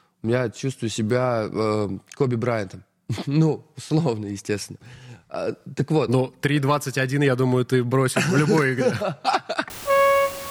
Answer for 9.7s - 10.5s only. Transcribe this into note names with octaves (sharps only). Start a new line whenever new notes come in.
C#5